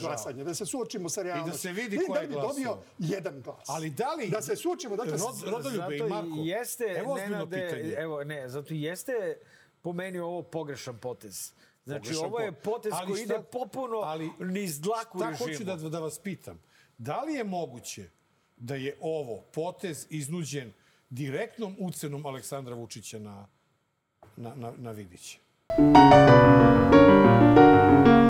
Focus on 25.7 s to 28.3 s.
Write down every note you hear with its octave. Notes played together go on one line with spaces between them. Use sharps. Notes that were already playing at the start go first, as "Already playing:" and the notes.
Already playing: E5
D3
C#3 F#5 A#5
C#2 D5 F#5
B2 B4 D5
C#2
A#3
F#2
D3 A#4 C#5
G3
A#2
D4
D3 F#4 A#4
G2
C#3
A#3